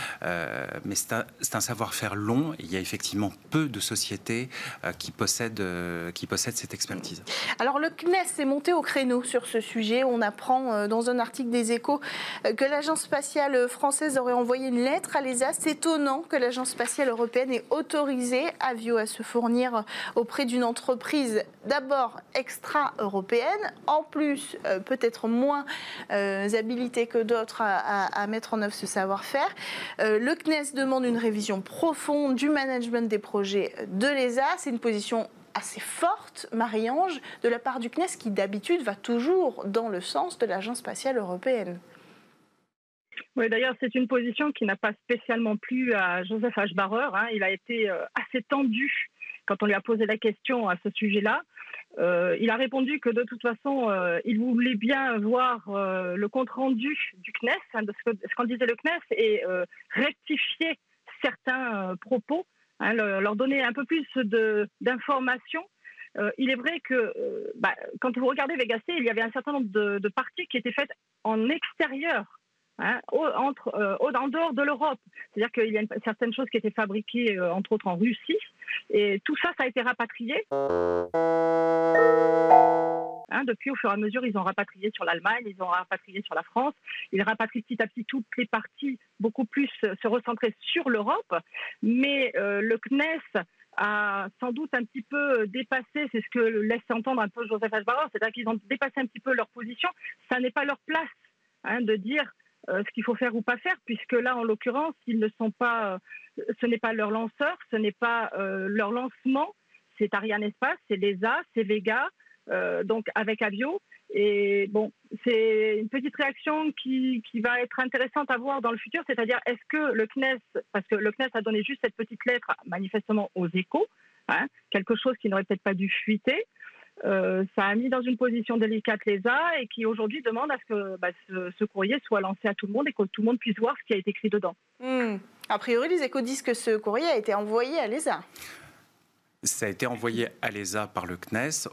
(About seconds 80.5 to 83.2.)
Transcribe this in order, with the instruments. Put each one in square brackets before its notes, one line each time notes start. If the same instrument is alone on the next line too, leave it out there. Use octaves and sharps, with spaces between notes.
[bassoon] C#3
F2
E3
[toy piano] A#4 E5
F5 F#5 A5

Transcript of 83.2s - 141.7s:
Hein, depuis, au fur et à mesure, ils ont rapatrié sur l'Allemagne, ils ont rapatrié sur la France, ils rapatrient petit à petit toutes les parties, beaucoup plus euh, se recentrer sur l'Europe. Mais euh, le CNES a sans doute un petit peu dépassé, c'est ce que laisse entendre un peu Joseph Asbarov, c'est-à-dire qu'ils ont dépassé un petit peu leur position. Ça n'est pas leur place hein, de dire euh, ce qu'il faut faire ou pas faire, puisque là, en l'occurrence, ils ne sont pas, euh, ce n'est pas leur lanceur, ce n'est pas euh, leur lancement, c'est Ariane Espace, c'est l'ESA, c'est Vega, donc avec Avio. Et bon, c'est une petite réaction qui, qui va être intéressante à voir dans le futur, c'est-à-dire est-ce que le CNES, parce que le CNES a donné juste cette petite lettre manifestement aux échos, hein, quelque chose qui n'aurait peut-être pas dû fuiter, euh, ça a mis dans une position délicate l'ESA et qui aujourd'hui demande à ce que bah, ce, courrier soit lancé à tout le monde et que tout le monde puisse voir ce qui a été écrit dedans. Hmm. A priori, les échos disent que ce courrier a été envoyé à l'ESA. Ça a été envoyé à l'ESA par le CNES.